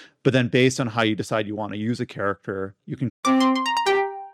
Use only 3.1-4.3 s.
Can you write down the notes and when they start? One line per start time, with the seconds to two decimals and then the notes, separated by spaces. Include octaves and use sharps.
3.25 C4 D6
3.40 C6
3.56 C6
3.66 A#5
3.77 A#5
3.86 G4 G5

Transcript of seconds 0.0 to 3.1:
But then based on how you decide you want to use a character, you can